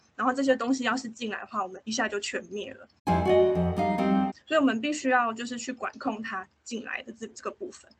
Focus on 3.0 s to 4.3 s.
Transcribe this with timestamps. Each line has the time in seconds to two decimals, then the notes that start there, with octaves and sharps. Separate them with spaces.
3.07 F2 F3 G3 E4 G#5
3.25 F#4 D5 D#5
3.55 F2
3.77 G3 D#4 F5
3.98 G3 C4 D#4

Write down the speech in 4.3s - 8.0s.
所以我们必须要就是去管控它进来的这这个部分。